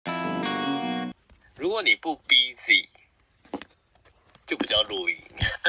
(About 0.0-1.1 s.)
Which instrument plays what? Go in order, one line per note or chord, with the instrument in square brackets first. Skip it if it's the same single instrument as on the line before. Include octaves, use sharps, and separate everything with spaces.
[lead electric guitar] F2 E4
[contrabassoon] G1
[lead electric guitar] A#3 F#4
[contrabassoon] C#3
B1